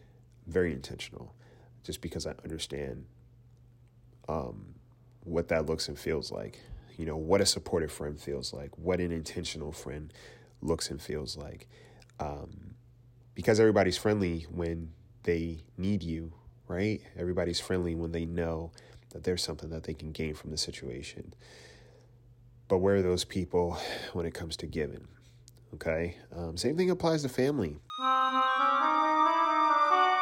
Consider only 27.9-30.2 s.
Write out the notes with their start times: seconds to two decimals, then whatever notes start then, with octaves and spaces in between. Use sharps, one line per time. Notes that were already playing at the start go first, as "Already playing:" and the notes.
Already playing: D#6
28.01 C4
28.30 C4
28.48 C#6
28.59 C#4 D6
28.81 D#4
29.03 D#4
29.25 E4
29.47 D#4
29.69 D4
29.91 F#4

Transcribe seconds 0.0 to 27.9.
Very intentional, just because I understand um, what that looks and feels like. You know, what a supportive friend feels like, what an intentional friend looks and feels like. Um, because everybody's friendly when they need you, right? Everybody's friendly when they know that there's something that they can gain from the situation. But where are those people when it comes to giving? Okay. Um, same thing applies to family.